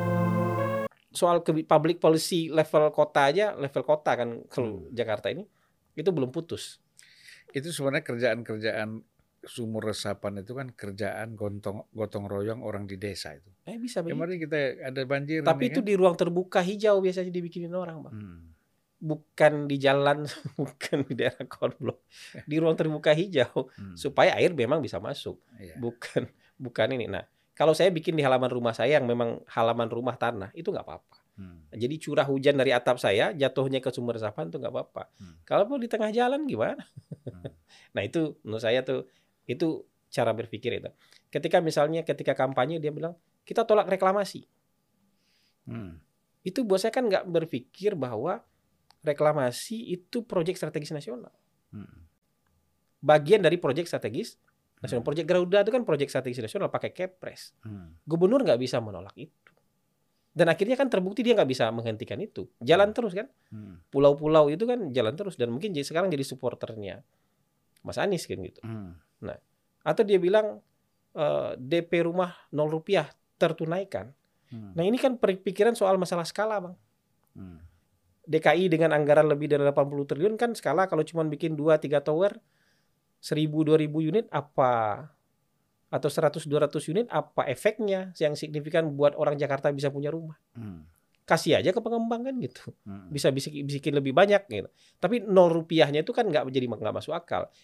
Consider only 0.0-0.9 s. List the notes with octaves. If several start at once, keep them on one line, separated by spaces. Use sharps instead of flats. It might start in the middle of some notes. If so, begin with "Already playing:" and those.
Already playing: A2 F3 C5
F3
A2
A2 C#5